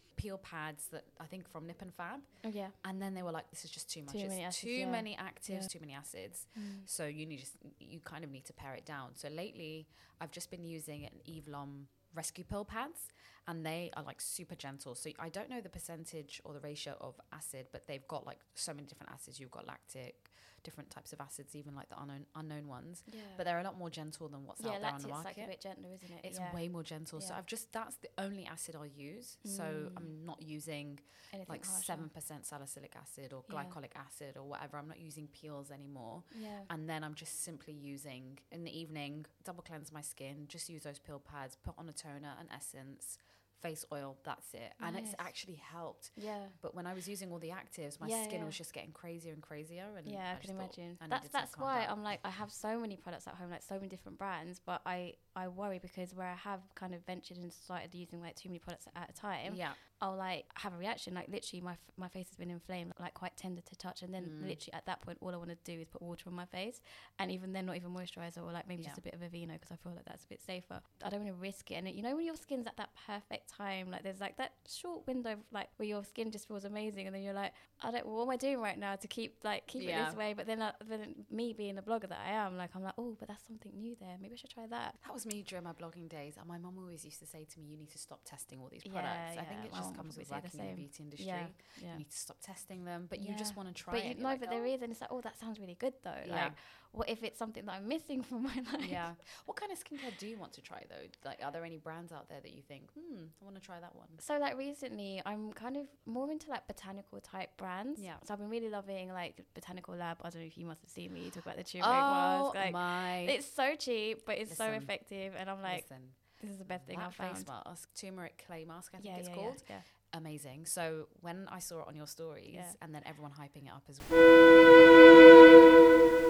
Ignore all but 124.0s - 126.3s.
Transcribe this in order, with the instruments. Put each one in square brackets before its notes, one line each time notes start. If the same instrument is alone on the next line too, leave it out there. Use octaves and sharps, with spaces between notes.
[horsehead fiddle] E4 B4